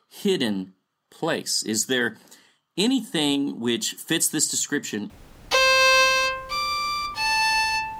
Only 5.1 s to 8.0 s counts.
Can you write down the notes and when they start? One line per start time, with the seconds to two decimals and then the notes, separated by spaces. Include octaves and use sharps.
5.51 C5
6.51 D6
7.15 A5